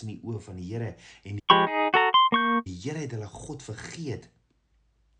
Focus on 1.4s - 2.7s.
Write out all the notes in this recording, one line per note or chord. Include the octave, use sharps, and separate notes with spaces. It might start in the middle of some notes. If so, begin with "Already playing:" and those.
F3 G#3 G4 B5 C#6
D#4 G#4
F#4 A4 A#5
C6
A#3 C#6 G6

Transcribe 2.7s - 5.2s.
die Here het hulle God vergeet.